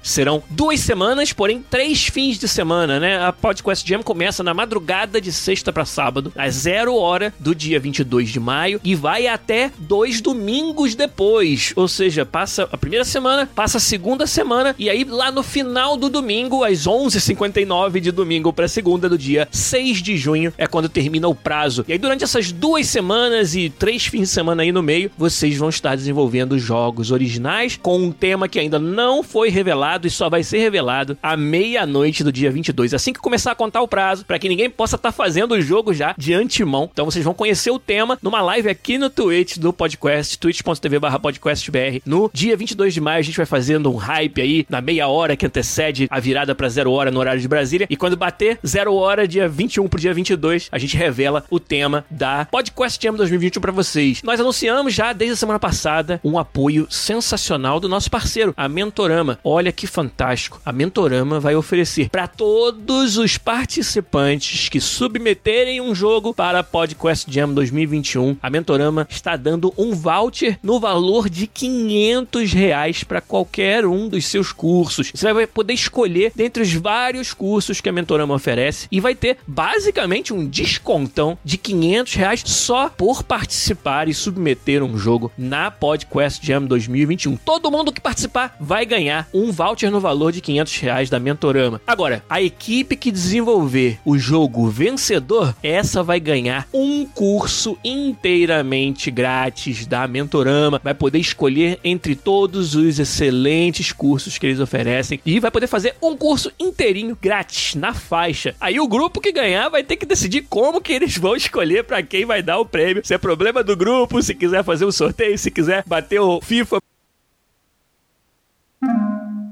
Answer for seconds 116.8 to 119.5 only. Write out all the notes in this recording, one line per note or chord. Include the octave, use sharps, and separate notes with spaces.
C4
A#3
G#3